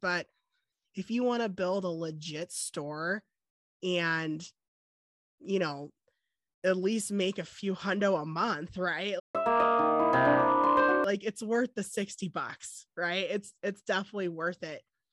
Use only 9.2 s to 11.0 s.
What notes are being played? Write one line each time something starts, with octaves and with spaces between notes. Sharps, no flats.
E5
A#3
D#5
D#3
E4
C3
D4
B5
C6
C5
F#4